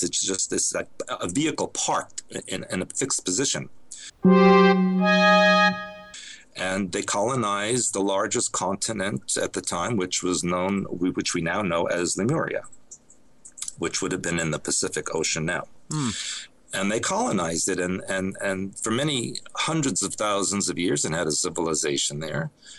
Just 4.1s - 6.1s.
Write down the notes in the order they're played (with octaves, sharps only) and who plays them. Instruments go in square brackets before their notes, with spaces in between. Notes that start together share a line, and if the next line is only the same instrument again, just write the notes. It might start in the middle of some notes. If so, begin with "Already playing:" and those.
[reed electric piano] F#3 [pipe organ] G4 C5
[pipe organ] D#5 G#5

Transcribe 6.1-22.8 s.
And they colonized the largest continent at the time, which was known, which we now know as Lemuria, which would have been in the Pacific Ocean now. And they colonized it, and, and, and for many hundreds of thousands of years, and had a civilization there.